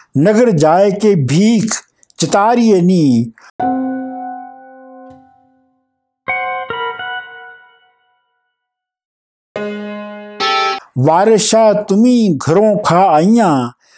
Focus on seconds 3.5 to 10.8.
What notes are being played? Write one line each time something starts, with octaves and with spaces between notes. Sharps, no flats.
C4 F#5
C5 F#5
A#4 B5
F#5
G#3
C#4 G4 A4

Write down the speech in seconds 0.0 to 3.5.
ਨਗਰ ਜਾਏ ਕੇ ਭੀਖ ਚਤਾਰੀਏ ਨੀ।